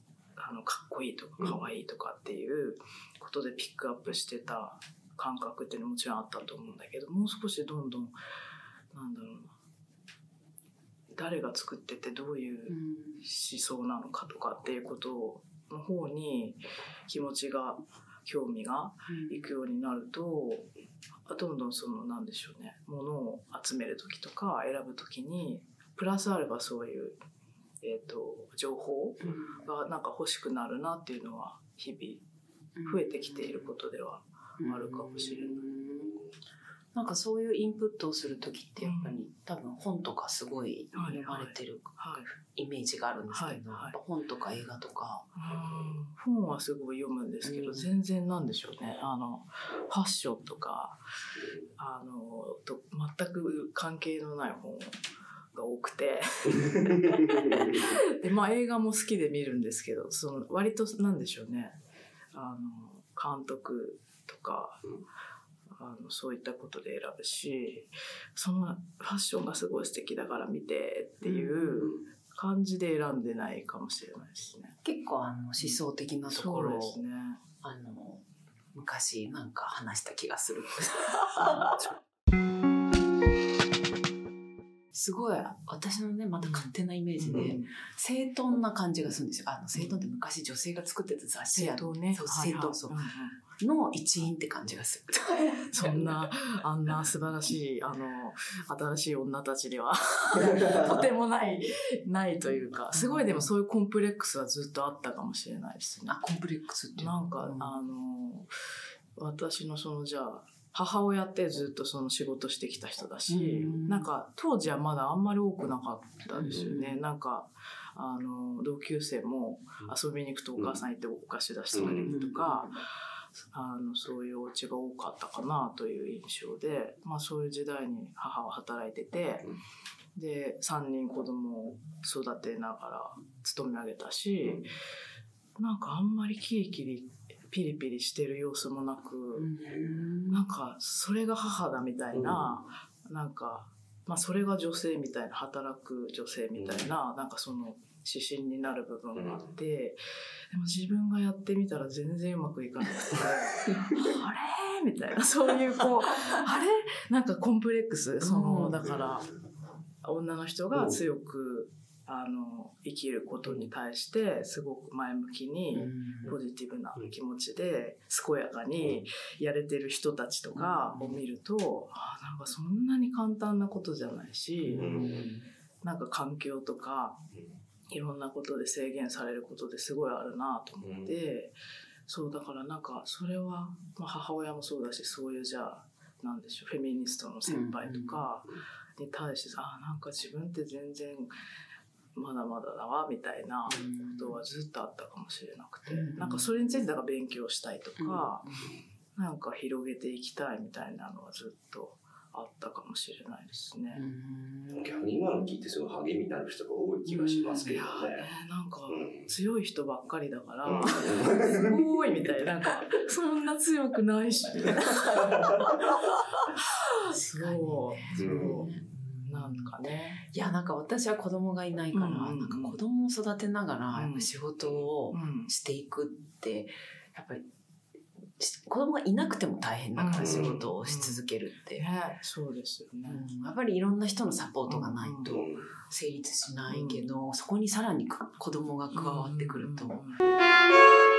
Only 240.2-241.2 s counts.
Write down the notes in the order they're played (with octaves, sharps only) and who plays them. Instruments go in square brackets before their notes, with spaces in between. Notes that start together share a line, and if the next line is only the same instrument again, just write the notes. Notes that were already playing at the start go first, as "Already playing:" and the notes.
Already playing: [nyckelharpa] F#4
[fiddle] F4
[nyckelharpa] A4 [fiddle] C#5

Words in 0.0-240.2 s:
あの、かっこいいとかかわいいとかっていうことでピックアップしてた感覚っていうのももちろんあったと思うんだけど、もう少しどんどん、なんだろうな、誰が作っててどういううん思想なのかとかっていうことの方に気持ちが興味がいくようになるとどんどんそのなんでしょうねものを集める時とか選ぶ時にプラスアルファそういう、えー、と情報がなんか欲しくなるなっていうのは日々増えてきていることではあるかもしれない。なんかそういうインプットをする時ってやっぱり、多分本とかすごい読まれてるはい。イメージがあるんですけど、はいはい。本とか映画とか、うん。本はすごい読むんですけど、うん。全然なんでしょうね。あのファッションとかあのと全く関係のない本が多くて。で、まあ、映画も好きで見るんですけどその割となんでしょうね。あの監督とか、あのそういったことで選ぶしそのファッションがすごい素敵だから見てっていう感じで選んでないかもしれないですね。結構あの思想的なところですね。あの、昔なんか話した気がする。すごい、私のね、また勝手なイメージで、うん。整頓な感じがするんですよ。あの、整頓って昔女性が作ってた雑誌や。正当ね。そう、そう。の一員って感じがする。そんな、あんな素晴らしい、あの、新しい女たちでは、とてもない、ないというか、すごいでもそういうコンプレックスはずっとあったかもしれないですね。あ、コンプレックスってなんか、うんあの、私のその、じゃあ、母親ってずっとその仕事してきた人だし、うん。なんか当時はまだあんまり多くなかったですよね。うん。なんか、あの、同級生も遊びに行くとお母さん行ってお菓子出してくれるとか、あの、そういうお家が多かったかなという印象で、まあそういう時代に母は働いてて、で、3人子供を育てながら 勤め上げたし、なんかあんまりキリキリ、ピリピリしてる様子もなく、うん。なんかそれが母だみたいな、なんか、まあそれが女性みたいな、働く女性みたいな、なんかその指針になる部分があって、でも自分がやってみたら全然うまくいかなくて、あれ？みたいな、そういうこう、あれ？なんかコンプレックス、その、うん。だから、女の人が強く、あの、生きることに対して、すごく前向きに、ポジティブな気持ちで健やかにやれてる人たちとかを見ると、あなんかそんなに簡単なことじゃないし、なんか環境とかいろんなことで制限されることですごいあるなと思って、そうだからなんかそれは、まあ、母親もそうだしそういうじゃあなんでしょうフェミニストの先輩とかに対してさ、あなんか自分って全然まだまだだわみたいなことはずっとあったかもしれなくて、うんなんかそれについてだから勉強したいとか、なんか広げていきたいみたいなのはずっとあったかもしれないですね。逆に今の聞いてすごい励みになる人が多い気がしますけどいやね。ねなんかうん強い人ばっかりだから、うんすごいみたいな、なんか、そんな強くないし。そう。そう。なんかね。いや、なんか私は子供がいないから、なんか子供を育てながら、うんやっぱ仕事をうん。していくって、やっぱり、し子供がいなくても大変だからうん仕事をし続けるって。ね、そうですよね。うんやっぱりいろんな人のサポートがないとうん成立しないけど、そこにさらにか子供が加わってくると、